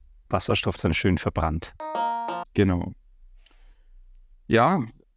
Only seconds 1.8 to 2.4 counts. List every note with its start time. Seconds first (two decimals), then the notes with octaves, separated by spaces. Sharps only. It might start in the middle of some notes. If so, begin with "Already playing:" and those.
Already playing: D#4
1.95 A#3
2.28 F3